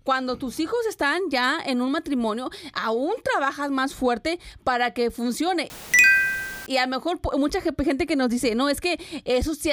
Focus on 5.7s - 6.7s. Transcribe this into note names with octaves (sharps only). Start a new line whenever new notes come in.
B6
D#7
G6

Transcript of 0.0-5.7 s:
Cuando tus hijos están ya en un matrimonio, aún trabajas más fuerte para que funcione.